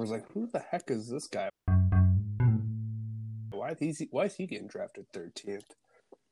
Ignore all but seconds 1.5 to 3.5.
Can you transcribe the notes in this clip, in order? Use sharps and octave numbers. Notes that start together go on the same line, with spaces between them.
F#2
F#2
G#2
B2
A2
G#2
A2